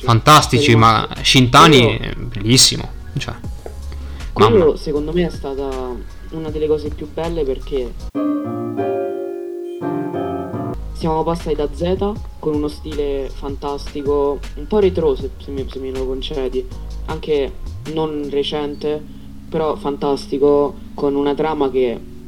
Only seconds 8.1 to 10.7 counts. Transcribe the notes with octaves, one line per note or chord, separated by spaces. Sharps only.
D4 C5 C#5 D#5
A#2
F4 G4 A4 C#5 D#5
C3 D#3 F3 C4 D4
F#2 D3 F3 G4
G2 B2 D3 E3 F3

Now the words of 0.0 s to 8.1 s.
Fantastici, ma Shintani è bellissimo. Cioè, Quello mamma. secondo me è stata una delle cose più belle perché